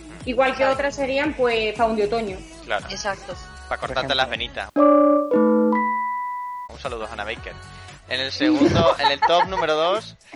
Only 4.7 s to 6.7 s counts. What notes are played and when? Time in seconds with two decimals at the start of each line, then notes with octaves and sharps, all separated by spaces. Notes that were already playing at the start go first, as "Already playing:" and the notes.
4.76 D4 C#5 D5 D6
5.31 A3 D#4 B4
5.72 B5 B6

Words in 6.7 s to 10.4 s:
Un saludo, Hannah Baker. En el segundo, en el top número 2,